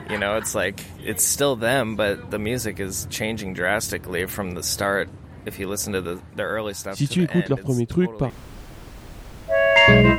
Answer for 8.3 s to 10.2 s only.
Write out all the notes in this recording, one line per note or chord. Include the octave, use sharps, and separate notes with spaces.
C#5 E5
A#5 C7 F7
B1 G#3
E4 C5 D#5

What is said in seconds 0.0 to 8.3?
You know, it's like it's still them, but the music is changing drastically from the start. If you listen to the, the early stuff si tu écoutes leur premier truc par